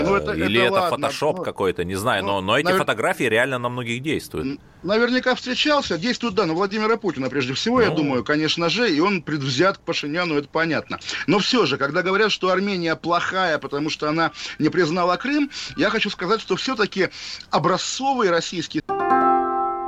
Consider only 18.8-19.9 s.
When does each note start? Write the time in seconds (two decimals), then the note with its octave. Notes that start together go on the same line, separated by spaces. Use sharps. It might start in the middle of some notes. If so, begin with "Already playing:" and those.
18.89 G4
18.99 F4
19.10 C4
19.21 E5